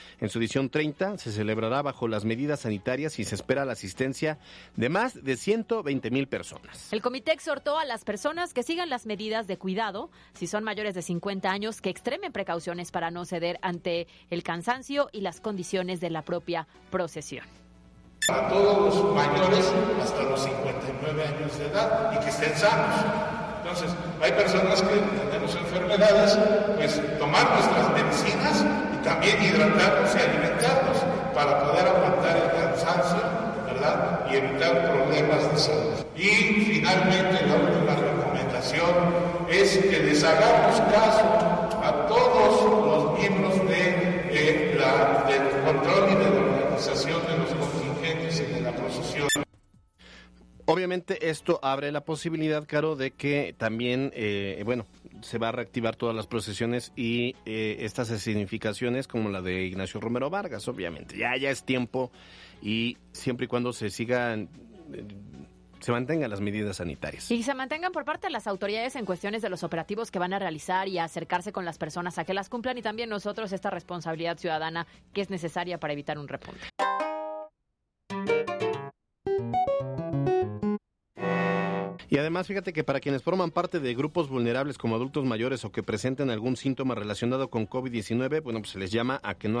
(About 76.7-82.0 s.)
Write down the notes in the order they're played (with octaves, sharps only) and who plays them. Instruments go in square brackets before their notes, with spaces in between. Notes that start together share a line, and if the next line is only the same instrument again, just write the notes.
[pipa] G3 C5
D#4 G#4
[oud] G3
D3 D#4 A#4
D4 F4
F#3 E4 A4
C#3
[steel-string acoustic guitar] G4
A#2
F#5
C#5
C3
E3
C#3
F#4
G#2
G#3
[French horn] G2 [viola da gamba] B2 F#4 B4 [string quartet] F3